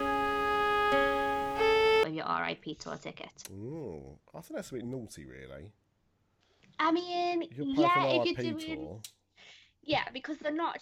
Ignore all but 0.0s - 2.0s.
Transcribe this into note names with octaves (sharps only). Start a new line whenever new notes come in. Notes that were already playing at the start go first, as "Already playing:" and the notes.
Already playing: C#4 G#4
C#4
A4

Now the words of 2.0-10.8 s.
of your RIP tour ticket. Ooh, I think that's a bit naughty, really. I mean, yeah, if you're doing. tour, Yeah, because they're not